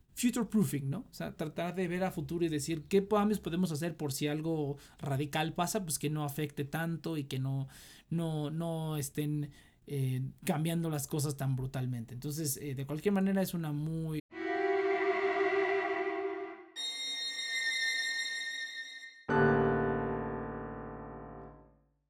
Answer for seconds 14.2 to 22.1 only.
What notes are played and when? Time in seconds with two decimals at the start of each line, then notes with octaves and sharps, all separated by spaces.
14.33 E4 F#4 G4 F5
16.76 A#6 C7
19.28 A1 D3 A#3 G4 A5 F#6